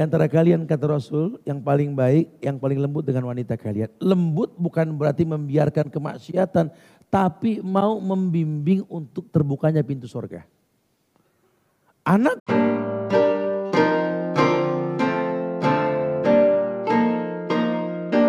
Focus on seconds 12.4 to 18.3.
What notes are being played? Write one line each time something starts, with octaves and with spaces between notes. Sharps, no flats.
A2 G3 A#3 D4
G3 D4 G4 A#4
F3 C4 D#4 A#4
D3 F3 C4 F4 A#4
F3 A3 C4
F2 D3 F3 A3 C4
A#2 G3 A#3 D4
F3 A#3 D#4 A4
F3 A#3 D#4 A#4
A#3 D4 G4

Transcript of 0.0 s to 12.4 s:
antara kalian kata Rasul, yang paling baik, yang paling lembut dengan wanita kalian. Lembut bukan berarti membiarkan kemaksiatan, tapi mau membimbing untuk terbukanya pintu surga. Anak